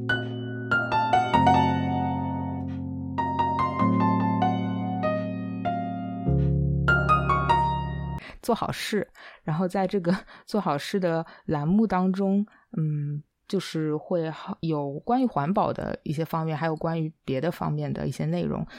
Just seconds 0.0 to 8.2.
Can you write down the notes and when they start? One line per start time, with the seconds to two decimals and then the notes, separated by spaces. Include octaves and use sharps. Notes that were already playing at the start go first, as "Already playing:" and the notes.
Already playing: A#2 A3 C4 F#4
0.09 F#6
0.71 F6
0.92 A5
1.13 F#5
1.33 F#2 C#3 F#3 A3 C4 A#5
1.47 F#5
1.54 A5
3.18 A#5
3.39 A#5
3.59 C6
3.79 A2 F#3 A3 C4 C6
4.00 A5
4.20 A5
4.42 F#5
5.03 D#5
5.65 F5
6.26 C#2 C#3 F3
6.88 F6
7.09 D#6
7.29 C#6
7.49 A#5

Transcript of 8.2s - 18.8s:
做好事。然后在这个 做好事的栏目当中，嗯，就是会有关于环保的一些方面，还有关于别的方面的一些内容。